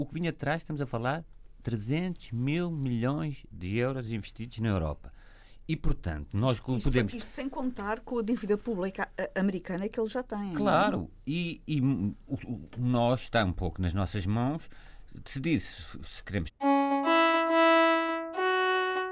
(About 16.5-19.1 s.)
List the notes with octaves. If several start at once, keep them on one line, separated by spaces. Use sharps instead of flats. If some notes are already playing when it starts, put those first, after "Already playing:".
C#4
E4
E4
F#4